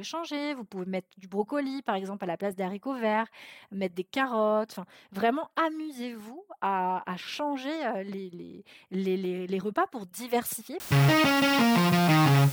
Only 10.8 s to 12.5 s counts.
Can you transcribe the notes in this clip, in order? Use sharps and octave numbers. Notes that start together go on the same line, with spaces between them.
C#3
D#4
C#4
C#4
A#3
F3
F3
D#3
C#3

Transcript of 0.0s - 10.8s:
changer. Vous pouvez mettre du brocoli, par exemple, à la place des haricots verts, mettre des carottes. Vraiment, amusez-vous à, changer euh, les, les, les, repas pour diversifier,